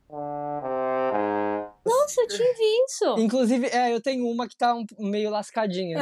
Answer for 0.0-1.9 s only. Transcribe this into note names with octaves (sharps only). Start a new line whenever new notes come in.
D3
C3
G#2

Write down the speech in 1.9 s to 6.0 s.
Nossa, eu tive isso. Inclusive, é, eu tenho uma que tá um, meio lascadinha.